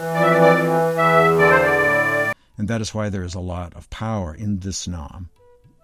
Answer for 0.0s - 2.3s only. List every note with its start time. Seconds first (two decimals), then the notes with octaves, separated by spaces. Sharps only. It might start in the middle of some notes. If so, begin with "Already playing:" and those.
Already playing: E3
0.14 F2 D5
0.22 E5
0.31 D5
0.41 D5
0.55 E3
0.97 E2 E5
1.38 D3 D5
1.51 C5
1.63 D5
1.80 A2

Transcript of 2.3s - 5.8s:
And that is why there is a lot of power in this Nam.